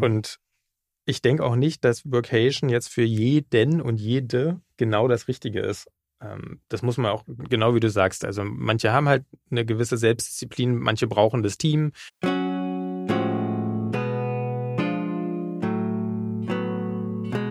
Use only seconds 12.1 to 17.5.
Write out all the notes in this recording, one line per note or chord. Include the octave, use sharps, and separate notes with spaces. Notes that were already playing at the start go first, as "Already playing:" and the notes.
F#3 C#4 F#4
A2 F3 G#3 C#4 F#4
B2 G#3 B3
F3 G#3 D4 F4
A2 F#3 A3
A2 F#3 B3
B2 G#3